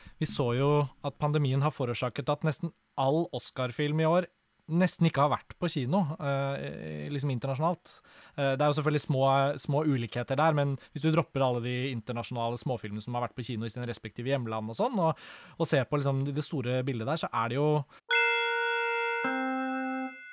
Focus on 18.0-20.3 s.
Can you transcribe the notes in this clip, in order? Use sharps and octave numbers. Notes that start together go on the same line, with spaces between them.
A#4 F#6 C7 E7
C4